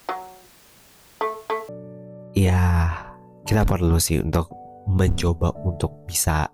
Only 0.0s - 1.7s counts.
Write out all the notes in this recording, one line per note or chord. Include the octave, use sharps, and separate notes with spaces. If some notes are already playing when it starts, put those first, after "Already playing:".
F#3
A3
A3